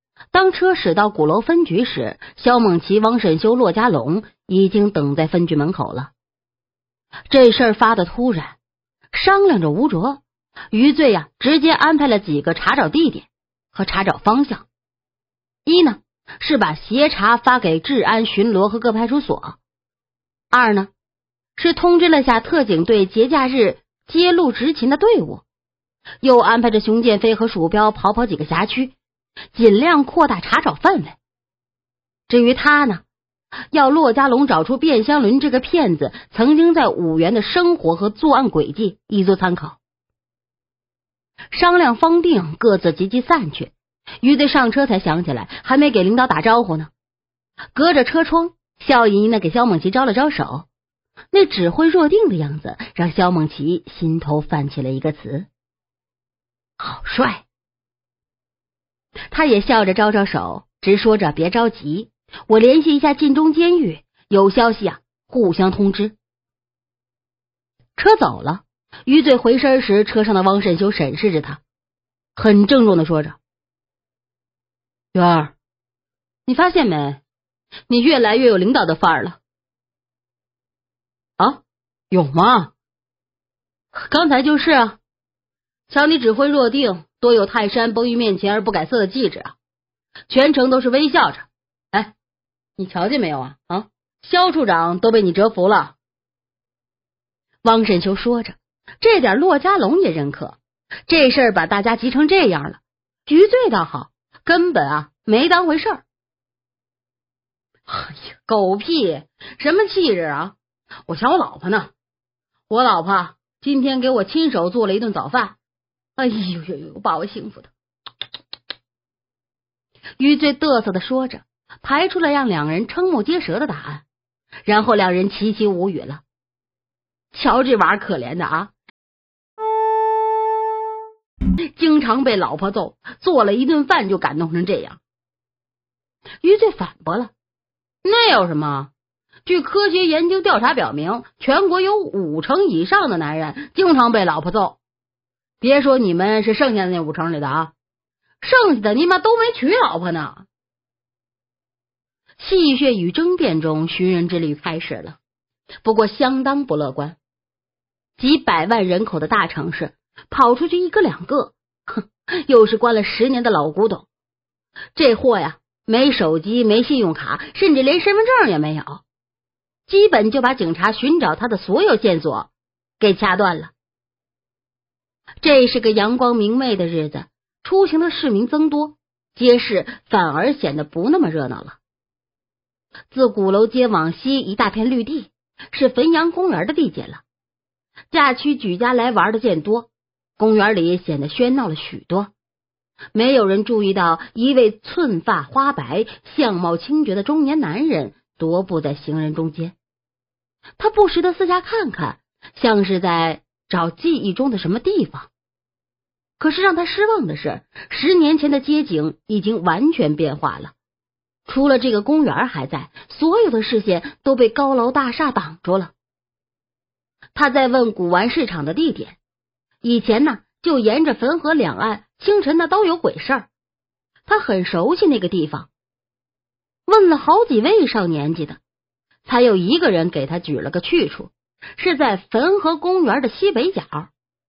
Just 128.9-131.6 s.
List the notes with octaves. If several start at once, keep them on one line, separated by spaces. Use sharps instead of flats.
A4
F#3 C4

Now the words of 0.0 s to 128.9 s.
当车驶到鼓楼分局时，肖梦琪、王沈修、骆家龙已经等在分局门口了。这事儿发的突然，商量着吴卓，余罪呀，直接安排了几个查找地点和查找方向。一呢。是把协查发给治安巡逻和各派出所。二呢，是通知了下特警队节假日揭露执勤的队伍，又安排着熊建飞和鼠标跑跑几个辖区，尽量扩大查找范围。至于他呢，要骆家龙找出卞香伦这个骗子曾经在五原的生活和作案轨迹，以作参考。商量方定，各自急急散去。余队上车才想起来，还没给领导打招呼呢。隔着车窗，笑盈盈的给肖梦琪招了招手，那指挥若定的样子，让肖梦琪心头泛起了一个词：好帅。他也笑着招招手，直说着别着急，我联系一下晋中监狱，有消息啊，互相通知。车走了，余罪回身时，车上的汪慎修审视着他，很郑重的说着。月儿，你发现没？你越来越有领导的范儿了。啊，有吗？刚才就是啊，瞧你指挥若定，多有泰山崩于面前而不改色的气质啊！全程都是微笑着。哎，你瞧见没有啊？啊，肖处长都被你折服了。汪沈秋说着，这点骆家龙也认可。这事儿把大家急成这样了，余罪倒好。根本啊没当回事儿。哎呀，狗屁！什么气质啊！我想我老婆呢。我老婆今天给我亲手做了一顿早饭。哎呦呦呦，把我幸福的。余罪嘚瑟的说着，排出了让两人瞠目结舌的答案，然后两人齐齐无语了。瞧这娃可怜的啊，